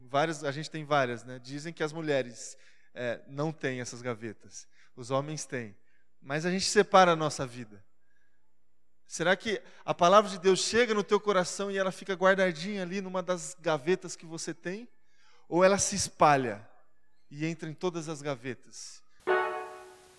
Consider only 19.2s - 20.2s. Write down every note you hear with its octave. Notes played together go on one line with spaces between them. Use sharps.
F#4 A4 D#5 F#5 G#5